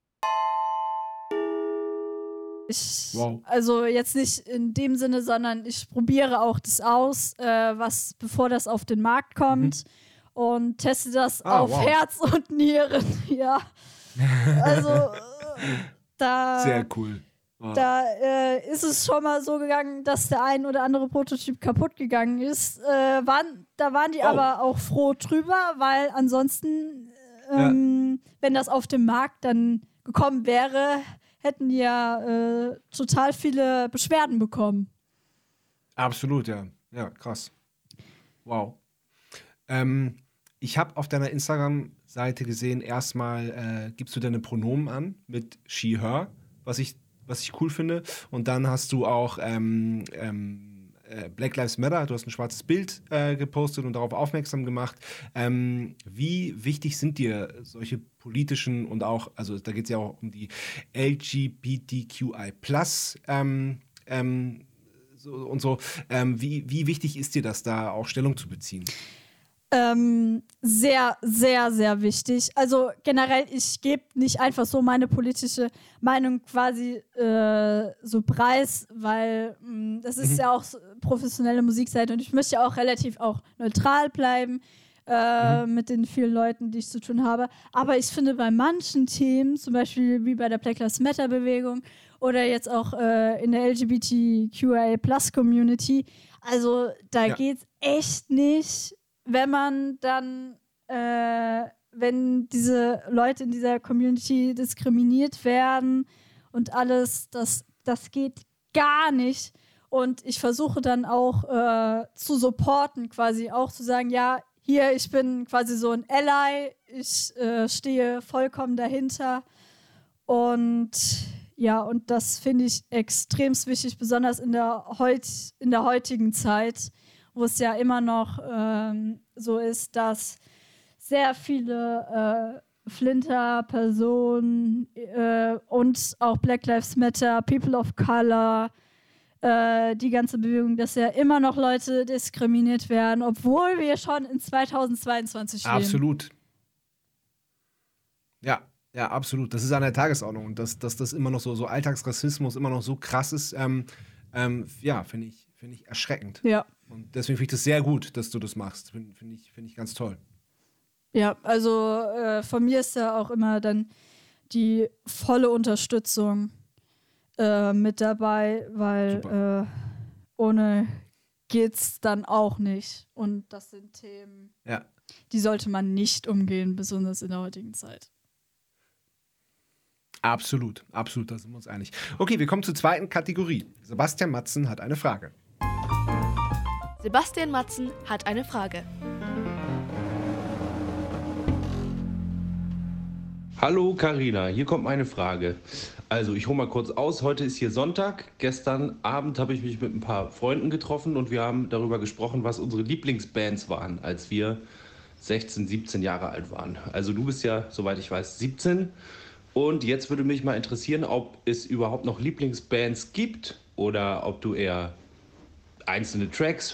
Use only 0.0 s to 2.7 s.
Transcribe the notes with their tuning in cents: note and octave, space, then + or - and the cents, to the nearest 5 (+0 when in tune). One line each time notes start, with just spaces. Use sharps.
E5 -15 A5 +0 C6 +0
E4 +0 G#4 -10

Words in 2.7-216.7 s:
ich, Wow. also jetzt nicht in dem Sinne, sondern ich probiere auch das aus, äh, was bevor das auf den Markt kommt und teste das Ah, auf wow. Herz und Nieren. ja, also da Sehr cool. Wow. da äh, ist es schon mal so gegangen, dass der ein oder andere Prototyp kaputt gegangen ist. Äh, waren, da waren die Oh. aber auch froh drüber, weil ansonsten, ähm, wenn das auf dem Markt dann gekommen wäre, hätten die ja äh, total viele Beschwerden bekommen. Absolut, ja. Ja, krass. Wow. Ähm, ich habe auf deiner Instagram-Seite gesehen, erstmal äh, gibst du deine Pronomen an mit she, her, was ich, was ich cool finde. Und dann hast du auch ähm, ähm, äh, Black Lives Matter, du hast ein schwarzes Bild äh, gepostet und darauf aufmerksam gemacht. Ähm, wie wichtig sind dir solche politischen und auch, also da geht es ja auch um die LGBTQI ähm, ähm, so, und so. Ähm, wie, wie wichtig ist dir das, da auch Stellung zu beziehen? Ähm, sehr, sehr, sehr wichtig. Also generell, ich gebe nicht einfach so meine politische Meinung quasi äh, so preis, weil mh, das ist ja auch professionelle Musikseite und ich möchte ja auch relativ auch neutral bleiben äh, mit den vielen Leuten, die ich zu tun habe. Aber ich finde bei manchen Themen, zum Beispiel wie bei der Black Lives Matter Bewegung oder jetzt auch äh, in der LGBTQIA Plus Community, also da Ja. geht's echt nicht, wenn man dann, äh, wenn diese Leute in dieser Community diskriminiert werden und alles, das, das geht gar nicht. Und ich versuche dann auch äh, zu supporten, quasi auch zu sagen, ja, hier, ich bin quasi so ein Ally, ich äh, stehe vollkommen dahinter. Und ja, und das finde ich extrem wichtig, besonders in der, heut, in der heutigen Zeit, wo es ja immer noch ähm, so ist, dass sehr viele äh, Flinter-Personen äh, und auch Black Lives Matter, People of Color, äh, die ganze Bewegung, dass ja immer noch Leute diskriminiert werden, obwohl wir schon in 2022 leben. Absolut. Ja, ja, absolut. Das ist an der Tagesordnung und dass, dass das immer noch so, so Alltagsrassismus immer noch so krass ist, ähm, ähm, ja, finde ich, finde ich erschreckend. Ja. Und deswegen finde ich das sehr gut, dass du das machst. Finde find ich, find ich ganz toll. Ja, also äh, von mir ist da auch immer dann die volle Unterstützung äh, mit dabei, weil äh, ohne geht's dann auch nicht. Und das sind Themen, Ja. die sollte man nicht umgehen, besonders in der heutigen Zeit. Absolut, absolut, da sind wir uns einig. Okay, wir kommen zur zweiten Kategorie. Sebastian Matzen hat eine Frage. Sebastian Matzen hat eine Frage. Hallo Karina, hier kommt meine Frage. Also ich hole mal kurz aus. Heute ist hier Sonntag. Gestern Abend habe ich mich mit ein paar Freunden getroffen und wir haben darüber gesprochen, was unsere Lieblingsbands waren, als wir 16, 17 Jahre alt waren. Also du bist ja, soweit ich weiß, 17. Und jetzt würde mich mal interessieren, ob es überhaupt noch Lieblingsbands gibt oder ob du eher einzelne Tracks